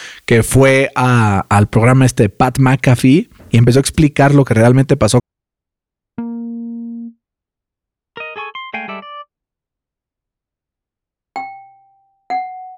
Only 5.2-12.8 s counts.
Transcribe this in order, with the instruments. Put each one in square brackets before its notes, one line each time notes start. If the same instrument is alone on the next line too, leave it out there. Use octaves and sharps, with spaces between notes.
[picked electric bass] A#3
[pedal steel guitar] A#4 D#5
G#4 A4 G#5 C#6
C6
G#3 A3 F5 G5 G#5
G3 G#3 A4 D5 E5
D5
[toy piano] G5
F#5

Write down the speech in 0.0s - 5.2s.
que fue al programa este Pat McAfee y empezó a explicar lo que realmente pasó